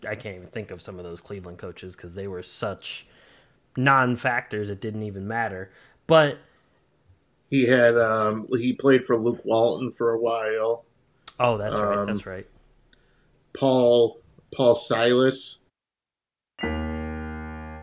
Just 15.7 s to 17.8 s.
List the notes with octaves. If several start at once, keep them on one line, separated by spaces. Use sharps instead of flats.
D#2 B6 F7